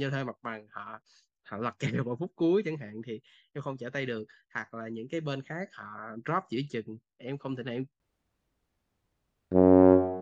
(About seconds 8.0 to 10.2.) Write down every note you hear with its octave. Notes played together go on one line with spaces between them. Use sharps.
F#2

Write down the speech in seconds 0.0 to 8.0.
cho thuê mặt bằng họ họ lật kèo vào phút cuối chẳng hạn thì em không trả tay được. Hoặc là những cái bên khác họ drop giữa chừng em không thể nào em